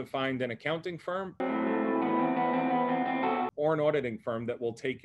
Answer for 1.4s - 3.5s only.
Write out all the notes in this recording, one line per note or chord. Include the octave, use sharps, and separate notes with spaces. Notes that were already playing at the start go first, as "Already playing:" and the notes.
Already playing: F#3 C4
A2
A3
A2
E2 B3
E2 C4
E2 B3
E2 C4
E2 B3
E2 C4
E2 C4
B2 F#4 A4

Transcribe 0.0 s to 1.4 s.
find an accounting firm